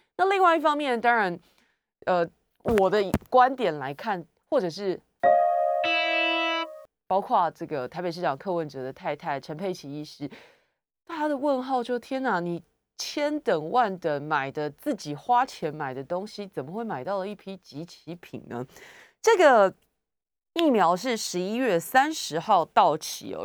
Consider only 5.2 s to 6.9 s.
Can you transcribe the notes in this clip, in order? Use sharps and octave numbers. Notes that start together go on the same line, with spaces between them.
C#5 D#5 F5
E4